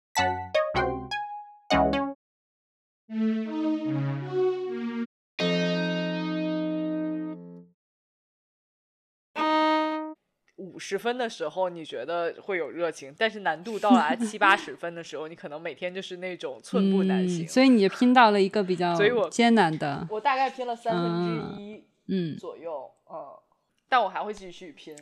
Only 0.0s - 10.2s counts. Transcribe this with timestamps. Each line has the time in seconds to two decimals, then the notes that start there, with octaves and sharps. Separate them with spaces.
0.15 F#2 F#5 A5 B6
0.55 C#5 D#5
0.74 C#2 C3 F#4 G5 C6
1.11 G#5
1.70 C#2 E3 G#3 C#4 D#5 F#5
1.93 C#4
3.08 A3
3.43 D#4
3.84 C#3
4.19 F#4
4.67 A#3
5.40 F2 D#4
9.36 D#4